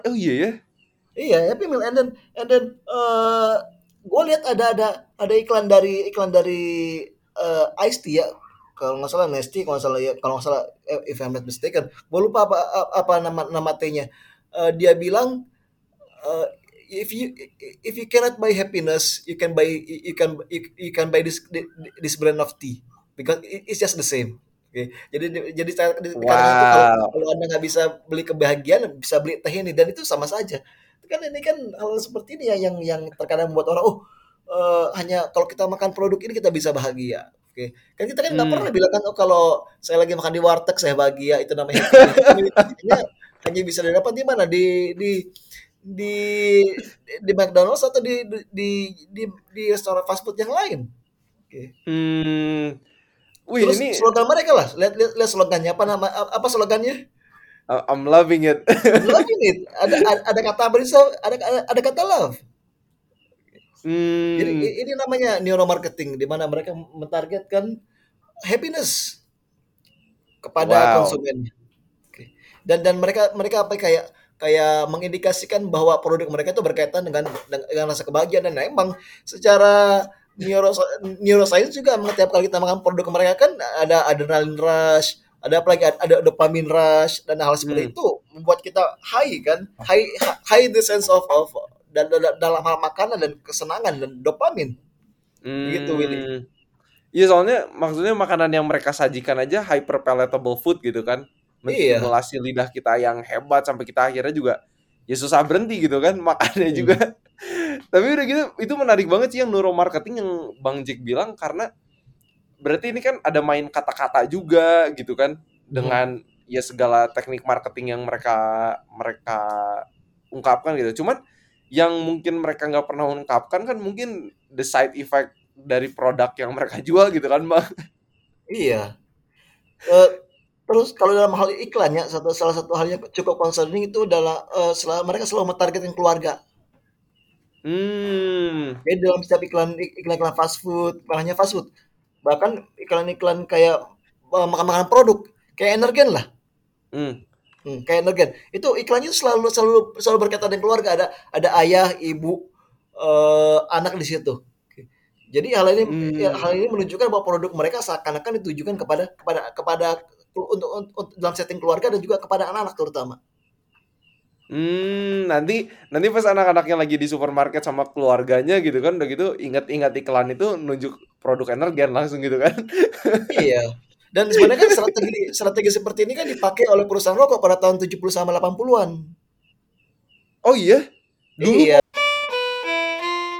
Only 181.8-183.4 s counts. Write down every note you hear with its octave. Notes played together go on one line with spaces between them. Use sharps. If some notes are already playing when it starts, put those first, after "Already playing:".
D5
B4
E4
F4